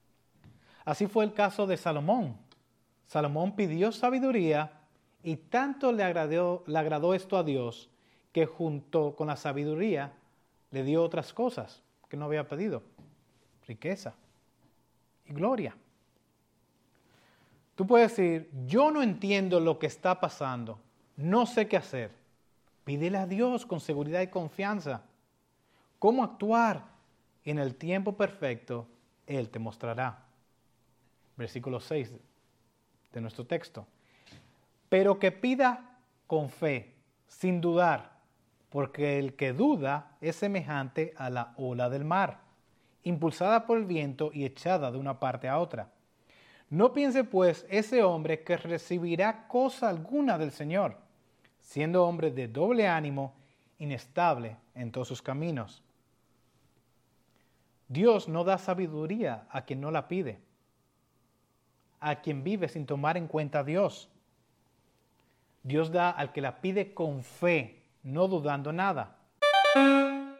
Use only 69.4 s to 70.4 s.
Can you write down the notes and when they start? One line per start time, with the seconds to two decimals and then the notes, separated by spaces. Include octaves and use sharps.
69.42 D5
69.54 G5
69.65 D5
69.76 C#4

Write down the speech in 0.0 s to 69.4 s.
Así fue el caso de Salomón. Salomón pidió sabiduría y tanto le agradó, esto a Dios que junto con la sabiduría le dio otras cosas que no había pedido. Riqueza, y gloria. Tú puedes decir, yo no entiendo lo que está pasando, no sé qué hacer. Pídele a Dios con seguridad y confianza cómo actuar. En el tiempo perfecto, Él te mostrará. Versículo 6 de nuestro texto. Pero que pida con fe, sin dudar, porque el que duda es semejante a la ola del mar impulsada por el viento y echada de una parte a otra. No piense pues ese hombre que recibirá cosa alguna del Señor, siendo hombre de doble ánimo, inestable en todos sus caminos. Dios no da sabiduría a quien no la pide, a quien vive sin tomar en cuenta a Dios. Dios da al que la pide con fe, no dudando nada.